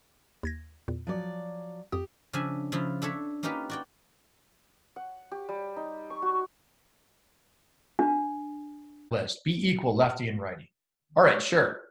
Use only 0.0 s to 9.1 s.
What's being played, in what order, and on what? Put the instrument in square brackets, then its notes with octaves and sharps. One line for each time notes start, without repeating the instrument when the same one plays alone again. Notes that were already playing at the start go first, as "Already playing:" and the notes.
[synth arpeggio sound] D#2 G#6 A#6
E2 A#2
[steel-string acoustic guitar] F3 F#3 D5
[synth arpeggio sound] F2 D#6 [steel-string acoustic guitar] G4
[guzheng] C#3 F3 D4 E5 G#5
C#3 F3 E4 F4
D4 A4 C#5 E5
A#3 C#4 D#4 F4 G4 B4
F#4 D5 G5
[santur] F#5
G4
G3
D#4
C#6
F#4
[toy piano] D4